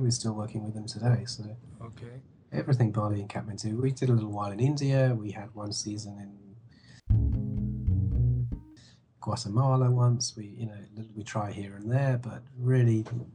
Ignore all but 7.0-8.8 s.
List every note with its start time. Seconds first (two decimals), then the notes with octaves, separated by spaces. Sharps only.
7.10 C#2 A2
7.32 G#2 C3
7.57 B1 G#3
7.87 A#1 F#2
8.11 C2 B2
8.52 D#4